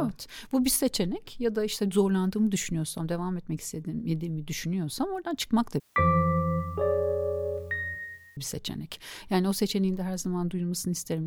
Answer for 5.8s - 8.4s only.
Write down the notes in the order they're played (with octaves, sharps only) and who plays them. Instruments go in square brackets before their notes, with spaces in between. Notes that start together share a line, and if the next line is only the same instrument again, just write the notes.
[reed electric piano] F2 D6 [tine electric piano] E3 C5 B6
[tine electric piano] G#4 C#5 D5
A#6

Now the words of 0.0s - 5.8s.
Evet. Bu bir seçenek ya da işte zorlandığımı düşünüyorsam, devam etmek istediğimi düşünüyorsam oradan çıkmak da